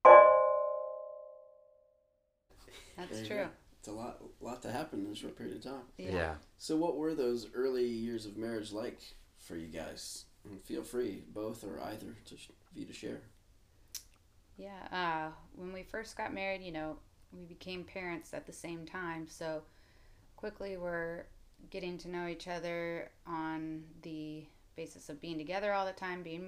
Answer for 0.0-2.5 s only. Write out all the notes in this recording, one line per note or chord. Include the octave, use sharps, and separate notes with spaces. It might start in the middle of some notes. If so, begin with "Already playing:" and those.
C5 D5 D#5 G#5 C6